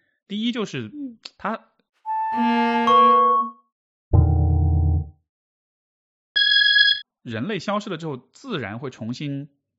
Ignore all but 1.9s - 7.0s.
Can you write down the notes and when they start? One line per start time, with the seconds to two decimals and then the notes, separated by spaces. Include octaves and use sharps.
2.06 A5
2.35 A#3
2.87 B4 C#6
4.13 E2 A#2 D3 D#3
6.36 G#6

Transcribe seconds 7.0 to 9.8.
人类消失了之后，自然会重新